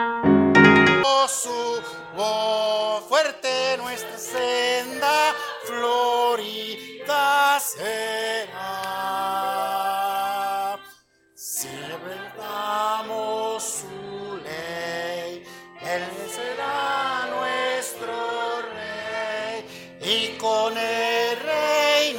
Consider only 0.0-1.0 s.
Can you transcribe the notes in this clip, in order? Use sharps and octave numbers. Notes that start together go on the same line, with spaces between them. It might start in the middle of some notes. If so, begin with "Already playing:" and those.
Already playing: A#3
F#2 D#3 G#3 F#4
F#2 D#3 G#3 F#4 A#4
G#4
A#4
F#3 G#4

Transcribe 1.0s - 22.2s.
su voz fuerte, nuestra senda florida será. su ley, Él será nuestro rey y con él